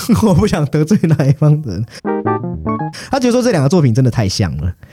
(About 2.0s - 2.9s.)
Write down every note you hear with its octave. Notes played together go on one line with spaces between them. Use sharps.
G#3 D#4 G4 A#4
A2 D#4 F#4 G4 A5 D6
B2 F3
D#2
A2 A3 D4 C#6
D#3 G#5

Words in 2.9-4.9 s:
他觉得说这两个作品真的太像了，